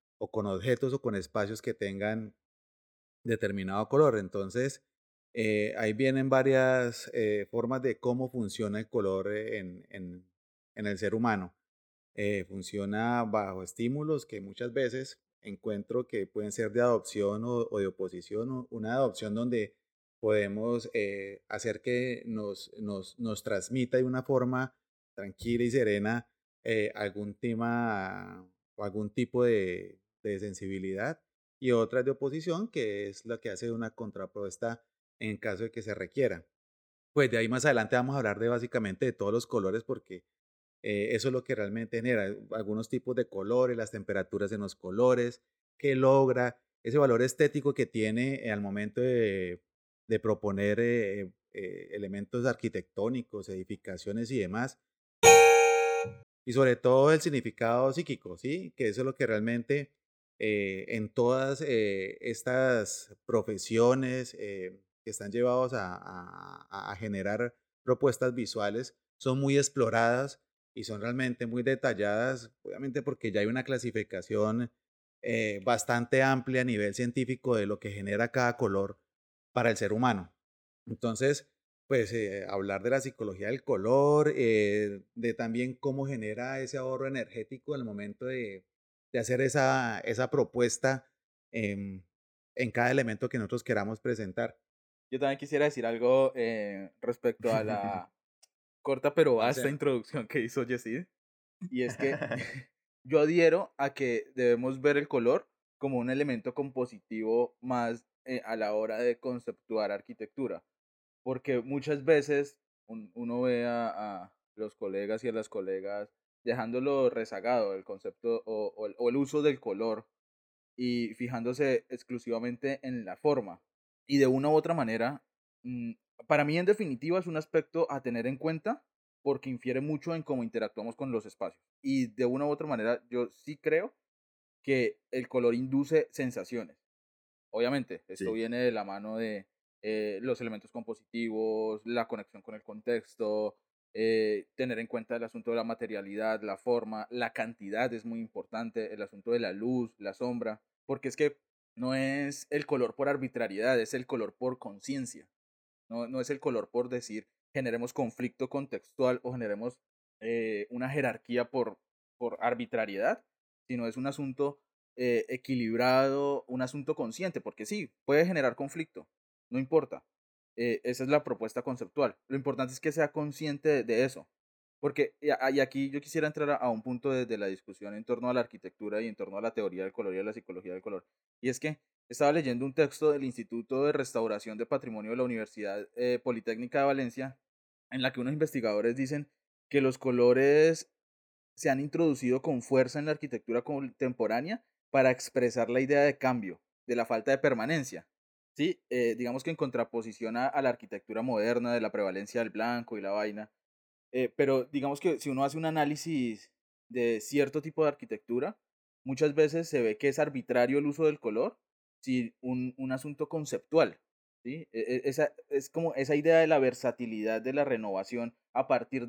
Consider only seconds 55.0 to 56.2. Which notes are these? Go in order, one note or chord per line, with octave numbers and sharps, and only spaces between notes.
A#4 C#5 G5 G#5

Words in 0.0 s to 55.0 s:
o con objetos o con espacios que tengan determinado color. Entonces, eh, ahí vienen varias eh, formas de cómo funciona el color eh, en, en- en el ser humano. Eh, funciona bajo estímulos que muchas veces encuentro que pueden ser de adopción o, o de oposición. Una adopción donde podemos eh, hacer que nos, nos, nos transmita de una forma tranquila y serena eh, algún tema o algún tipo de, de sensibilidad y otra de oposición que es la que hace una contrapropuesta en caso de que se requiera. Pues de ahí más adelante vamos a hablar de básicamente de todos los colores porque eh, eso es lo que realmente genera algunos tipos de colores, las temperaturas en los colores, que logra ese valor estético que tiene eh, al momento de, de proponer eh, eh, elementos arquitectónicos, edificaciones y demás,